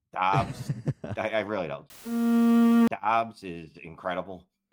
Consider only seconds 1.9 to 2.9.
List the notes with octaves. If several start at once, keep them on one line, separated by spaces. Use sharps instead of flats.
A#3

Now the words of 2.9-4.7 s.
Dobbs is incredible.